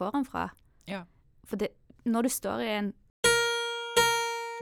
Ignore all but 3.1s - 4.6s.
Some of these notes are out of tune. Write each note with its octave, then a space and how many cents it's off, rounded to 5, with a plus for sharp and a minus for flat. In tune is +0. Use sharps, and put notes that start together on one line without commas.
A#4 +10
A#4 -5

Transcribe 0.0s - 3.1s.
får den fra. Ja. For det, når du står i en